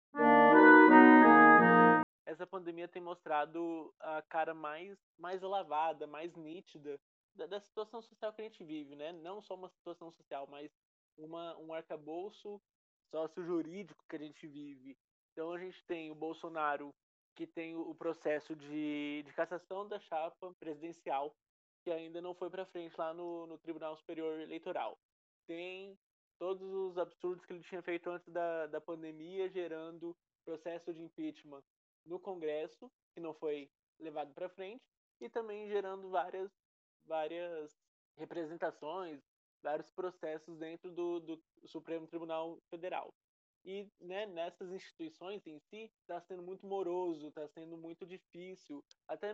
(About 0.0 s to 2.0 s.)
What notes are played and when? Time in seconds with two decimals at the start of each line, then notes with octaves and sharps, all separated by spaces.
0.16 D#3 A#3 D4
0.51 A#3 D#4 F#4 B4
0.87 F#3 B3 D#4
1.22 D#3 A#3 D#4 G#4
1.58 A#2 F3 A#3 D#4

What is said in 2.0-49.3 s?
essa pandemia tem mostrado a cara mais, mais lavada, mais nítida da, da situação social que a gente vive, né? Não só uma situação social, mas uma, um arcabouço sócio-jurídico que a gente vive. Então a gente tem o Bolsonaro, que tem o processo de, de cassação da chapa presidencial, que ainda não foi para frente lá no, no Tribunal Superior Eleitoral. Tem todos os absurdos que ele tinha feito antes da, da pandemia, gerando processo de impeachment no Congresso, que não foi levado para frente, e também gerando várias, várias representações, vários processos dentro do, do Supremo Tribunal Federal. E né, nessas instituições em si, está sendo muito moroso, está sendo muito difícil, até